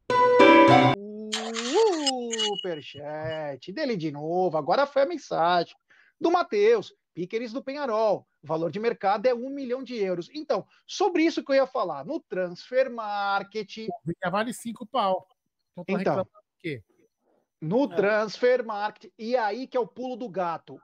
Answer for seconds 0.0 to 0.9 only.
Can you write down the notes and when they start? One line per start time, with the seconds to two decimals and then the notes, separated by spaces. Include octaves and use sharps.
0.10 B4
0.39 D4 E4 G4 C#5
0.68 C3 C#4 D#4 F5 F#5